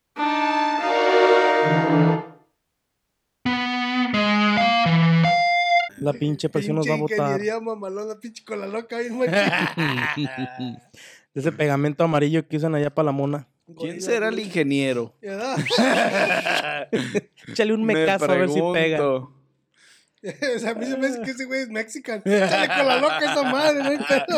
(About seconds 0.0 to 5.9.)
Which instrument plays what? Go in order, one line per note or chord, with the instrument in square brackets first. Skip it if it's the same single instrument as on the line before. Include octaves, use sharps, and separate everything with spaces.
[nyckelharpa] D4 D#4 [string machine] A5
[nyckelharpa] D#4 F5 [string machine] F#4 A#4 D5
[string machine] D3 E3 D4
[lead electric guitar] B3
G#3
A#3 F5
E3
F5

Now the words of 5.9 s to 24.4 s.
la pinche presión nos va a Pinche botar. ingeniería mamalona, pinche con la loca machín. Ese pegamento amarillo que usan allá para la mona. ¿Quién será el ingeniero? ¿Verdad? Échale un Me mecazo a ver si pega. o sea, a mí se me hace que ese güey es mexicano. Échale con la loca esa madre, no.